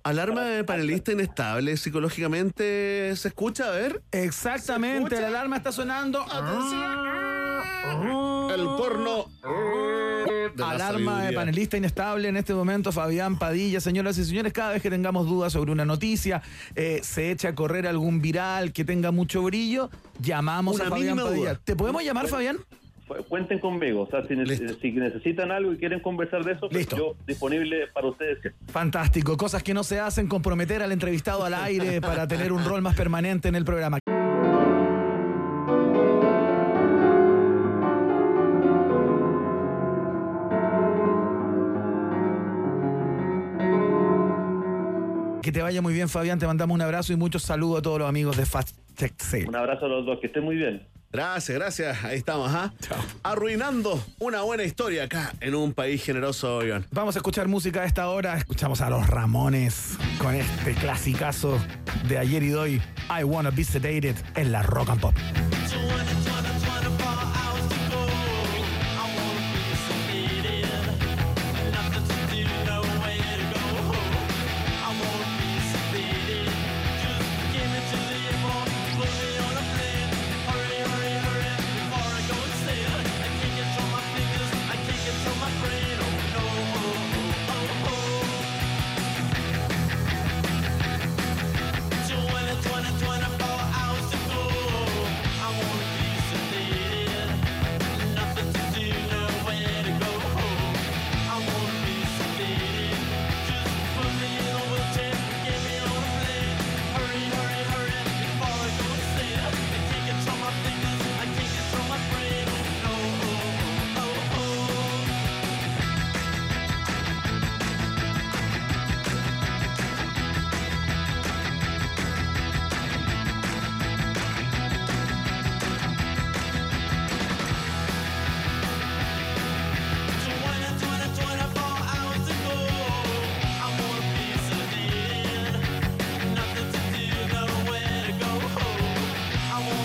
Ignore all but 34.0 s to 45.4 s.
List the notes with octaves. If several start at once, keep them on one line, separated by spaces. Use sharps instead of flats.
F#3 A3
D3
G#3 B3
F2 F4
D4
F#3 A3 C#4
F#3
F#3
F2
D3
D3
F3 B3 D4
F#2
G#3 B3
F#2
F2 A3 C#4
F2
C#4 F4
F2
G#2 D4 F#4
F3
F#4
F4 G#4
G#2
G#2
F3
G#2
F3 D4 F#4
F3
F4 G#4
F3
F2 D4 F#4
F2
C#4 F4
F2
D3 G#3 B3
F2
F2
F#2
C#3
F#2
A2
A2
F3
F#2 F#3 A3
F#2 F#3
G#3
F#2
G#3
G#2 F#3
F#3
G#2
G#2
G#2
F3
G#2 F#3
F#3
F#3
C#3
C#3
F2
F#3
F#3
A2
F#3
D3 G#3
F3
F#3
F#2
F#3
F#3
F#3
A2
A2
A2